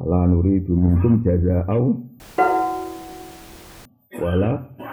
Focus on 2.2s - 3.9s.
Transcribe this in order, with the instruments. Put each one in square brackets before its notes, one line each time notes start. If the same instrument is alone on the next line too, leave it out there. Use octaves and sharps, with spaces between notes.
[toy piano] E4 F#4 B4 D5 F#5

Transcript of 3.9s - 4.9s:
wala